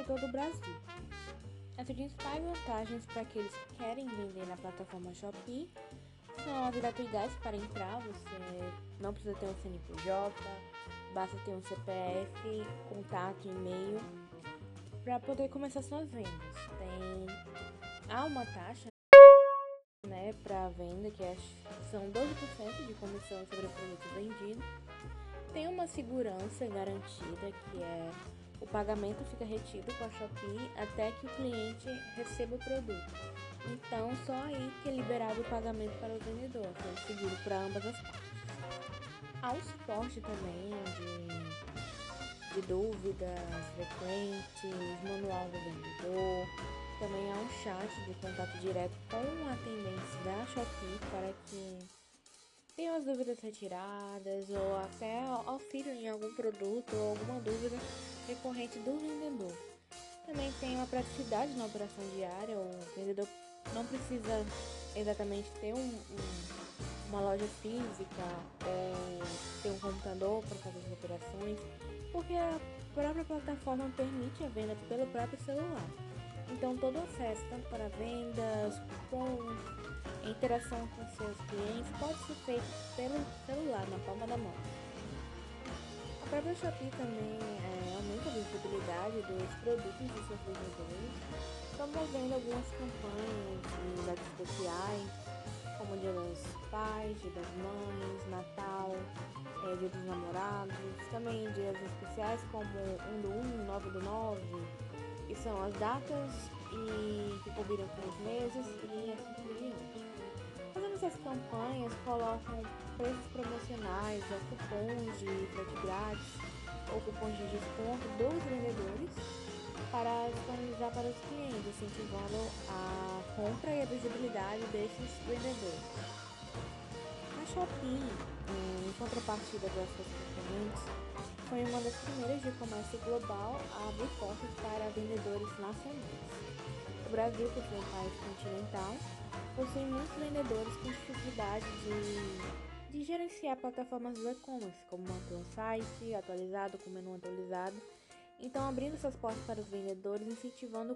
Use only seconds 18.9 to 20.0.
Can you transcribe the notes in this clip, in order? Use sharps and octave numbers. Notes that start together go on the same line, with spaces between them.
C#5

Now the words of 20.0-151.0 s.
né, para venda, que é, são 12% de comissão sobre o produto vendido. Tem uma segurança garantida, que é o pagamento fica retido com a Shopee até que o cliente receba o produto. Então, só aí que é liberado o pagamento para o vendedor, sendo é seguro para ambas as partes. Há um suporte também de, de dúvidas frequentes, manual do vendedor, também há um chat de contato direto com o atendente da Shopee para que tenham as dúvidas retiradas ou até auxílio em algum produto ou alguma dúvida recorrente do vendedor. Também tem uma praticidade na operação diária, o vendedor não precisa exatamente ter um, um, uma loja física ou ter um computador para fazer as operações, porque a própria plataforma permite a venda pelo próprio celular. Então, todo o acesso, tanto para vendas, cupons, interação com seus clientes, pode ser feito pelo celular, na palma da mão. A própria Shopee também é, aumenta a visibilidade dos produtos de seus vendedores, promovendo algumas campanhas de dados especiais, como Dia dos Pais, Dia das Mães, Natal, é, Dia dos Namorados, também dias especiais como 1 do 1, 9 do 9, que são as datas e que combinam com os meses e assim por diante. Fazendo essas campanhas, colocam preços promocionais ou cupons de frete grátis ou cupons de desconto dos vendedores para disponibilizar para os clientes, incentivando a compra e a visibilidade desses vendedores. A Shopee, em contrapartida das suas concorrentes, foi uma das primeiras de comércio global a abrir portas para vendedores nacionais. O Brasil, por ser um país continental, possui muitos vendedores com dificuldade de, de gerenciar plataformas do e-commerce, como manter um site atualizado com menu atualizado, então abrindo suas portas para os vendedores, incentivando o